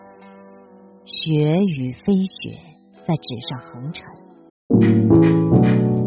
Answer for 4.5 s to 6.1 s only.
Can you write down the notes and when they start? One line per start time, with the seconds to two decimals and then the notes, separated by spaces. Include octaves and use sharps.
4.70 A2 F#3 A#3 C#4
5.10 E3 A3 C#4 E4 G#4
5.51 B2 F#3 A3 D4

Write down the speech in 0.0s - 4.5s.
雪与飞雪在纸上横陈，